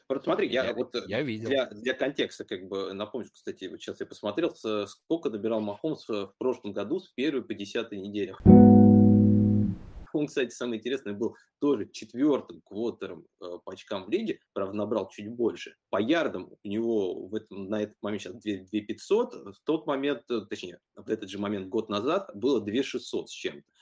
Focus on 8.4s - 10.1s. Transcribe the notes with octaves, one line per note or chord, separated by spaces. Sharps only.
G#2 F#3 B3